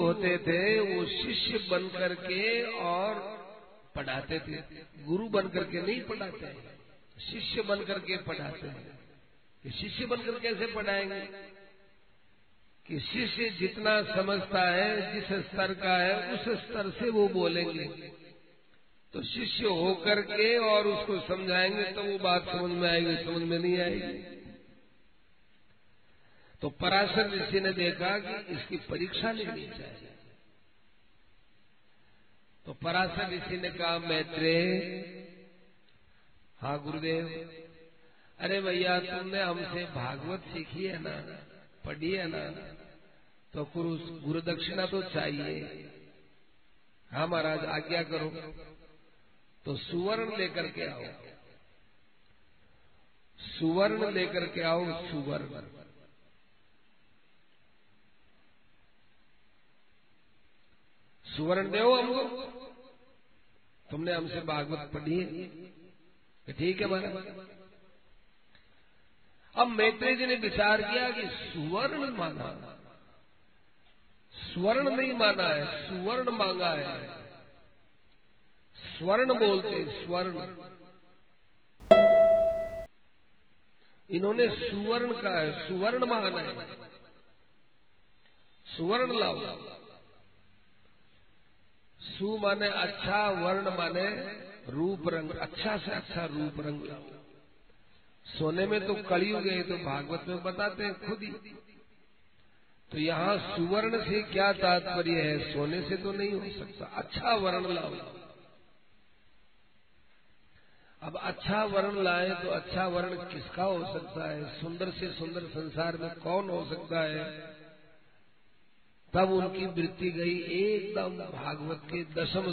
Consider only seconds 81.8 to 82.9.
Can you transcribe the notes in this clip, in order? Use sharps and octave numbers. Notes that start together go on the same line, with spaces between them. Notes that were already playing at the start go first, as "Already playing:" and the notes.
E5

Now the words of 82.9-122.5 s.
इन्होंने सुवर्ण का है, सुवर्ण माना है। सुवर्ण लाओ। सु माने अच्छा वर्ण माने रूप रंग अच्छा से अच्छा रूप रंग सोने में तो कलयुग है तो भागवत में बताते हैं खुद ही। तो यहाँ सुवर्ण से क्या तात्पर्य है? सोने से तो नहीं हो सकता। अच्छा वर्ण लाओ। अब अच्छा वर्ण लाए तो अच्छा वर्ण किसका हो सकता है? सुंदर से सुंदर संसार में कौन हो सकता है? तब उनकी वृत्ति गई एकदम भागवत के दशम